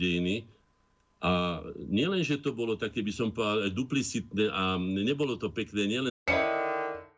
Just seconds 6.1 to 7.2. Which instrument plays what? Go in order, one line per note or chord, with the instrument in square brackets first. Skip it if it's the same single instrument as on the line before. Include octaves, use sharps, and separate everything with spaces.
[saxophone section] D3 D#3 [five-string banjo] C#4 D#4 E4 [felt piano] C#7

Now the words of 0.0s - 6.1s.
dejiny. A nielen, že to bolo také, by som povedal, duplicitné a nebolo to pekné nielen